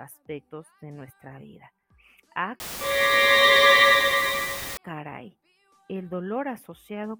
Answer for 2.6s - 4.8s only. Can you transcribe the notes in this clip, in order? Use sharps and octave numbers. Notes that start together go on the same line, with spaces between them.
C#5 C6 D6 A#6 B6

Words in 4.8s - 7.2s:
caray, el dolor asociado